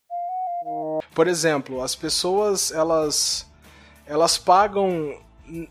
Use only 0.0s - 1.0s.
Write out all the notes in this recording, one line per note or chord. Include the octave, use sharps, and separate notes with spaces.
F5
F#5
F5
D#3 F5
D#5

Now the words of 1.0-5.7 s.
Por exemplo, as pessoas, elas, elas pagam